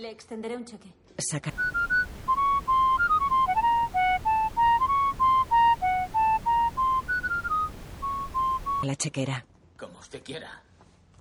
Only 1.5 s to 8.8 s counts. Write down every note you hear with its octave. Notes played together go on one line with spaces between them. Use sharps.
F#6
F6
F#6
C6
C#6
C6
F6
D#6
C#6
C6
F#5
A5
A#5
F#5
A5
A#5
C6
C#6
C6
A#5
F#5
A5
A#5
C6
F#6
F#6
F6
F6
D#6
C#6
C6
C#6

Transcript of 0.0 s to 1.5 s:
le extenderé un cheque. Saca